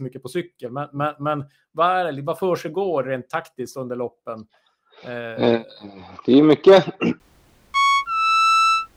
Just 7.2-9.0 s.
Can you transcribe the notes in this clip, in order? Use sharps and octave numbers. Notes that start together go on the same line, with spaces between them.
C#6
E6